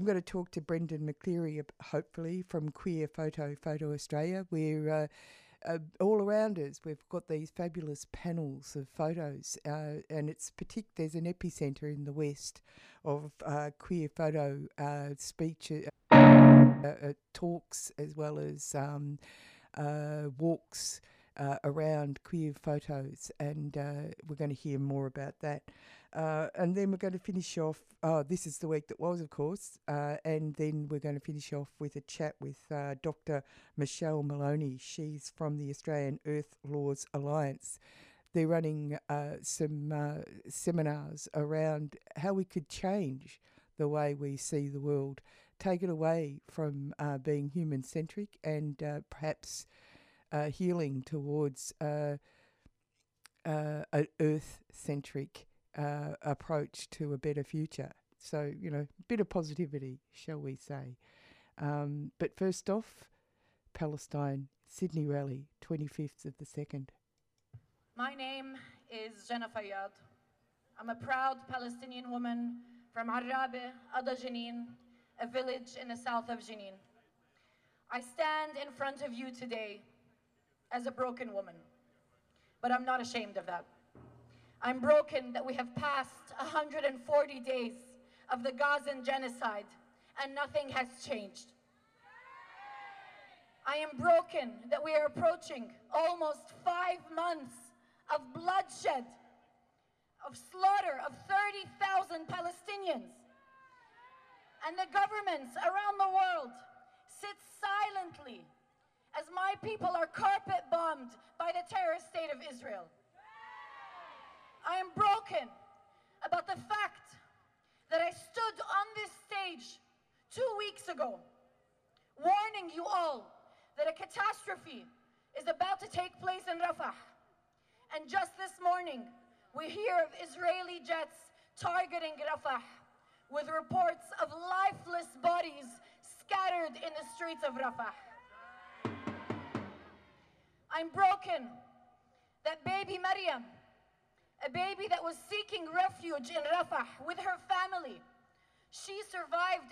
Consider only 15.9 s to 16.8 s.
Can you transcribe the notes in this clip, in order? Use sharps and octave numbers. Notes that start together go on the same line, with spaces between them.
C#3 A#3 D4 C#5 D#5 A#5